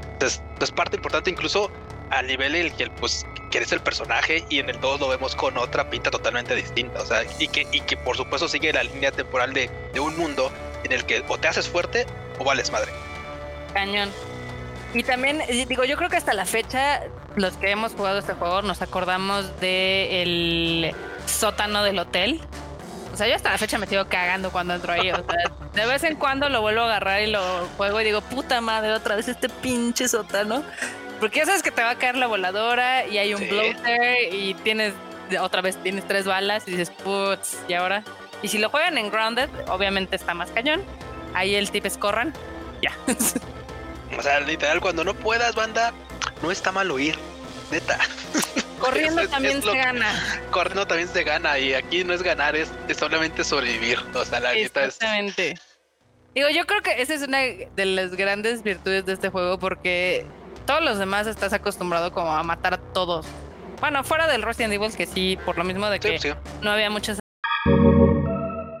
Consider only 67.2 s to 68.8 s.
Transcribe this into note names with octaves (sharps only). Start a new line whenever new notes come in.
A#5 D6 D#6 G#6
E2 D3 G3 A#3 A#4 C#5
E5